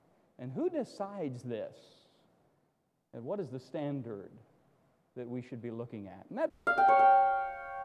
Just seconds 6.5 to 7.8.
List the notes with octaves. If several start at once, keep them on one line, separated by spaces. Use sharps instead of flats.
F5
G5
C#5
G5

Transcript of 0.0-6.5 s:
And who decides this? And what is the standard that we should be looking at? And that